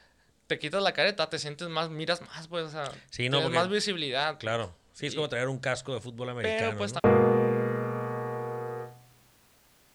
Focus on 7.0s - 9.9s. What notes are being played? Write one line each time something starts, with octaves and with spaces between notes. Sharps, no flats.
B2 G#3 A#3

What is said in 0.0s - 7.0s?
te quitas la careta, te sientes más, miras más, pues, o sea, Sí, no, tienes porque- más visibilidad. Claro. Sí, es como traer un casco de fútbol americano. Pero pues ¿no?